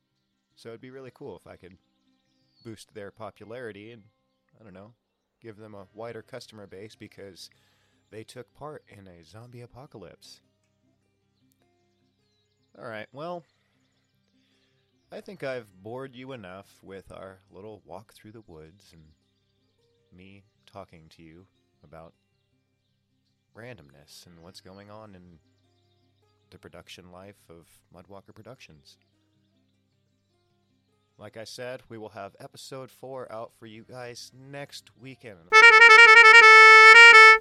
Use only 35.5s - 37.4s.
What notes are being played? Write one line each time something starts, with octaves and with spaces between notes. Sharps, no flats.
A4
A#4
A4
A#4
A4
A#4
A4
A#4
A4
A#4
A4
A#4
A4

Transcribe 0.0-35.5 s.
So it'd be really cool if I could boost their popularity and, I don't know, give them a wider customer base because they took part in a zombie apocalypse. Alright, well, I think I've bored you enough with our little walk through the woods and me talking to you about randomness and what's going on in the production life of Mudwalker Productions. Like I said, we will have episode 4 out for you guys next weekend, and